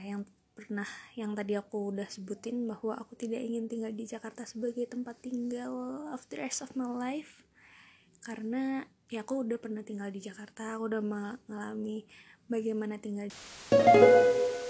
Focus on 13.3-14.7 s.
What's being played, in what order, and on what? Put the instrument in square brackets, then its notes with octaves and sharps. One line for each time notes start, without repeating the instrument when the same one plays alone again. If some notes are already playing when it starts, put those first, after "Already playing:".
[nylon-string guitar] C#5
D#5
F5
G#4
B4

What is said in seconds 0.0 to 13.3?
yang pernah yang tadi aku udah sebutin bahwa aku tidak ingin tinggal di Jakarta sebagai tempat tinggal of the rest of my life. Karena ya aku udah pernah tinggal di Jakarta. Aku udah mengalami bagaimana tinggal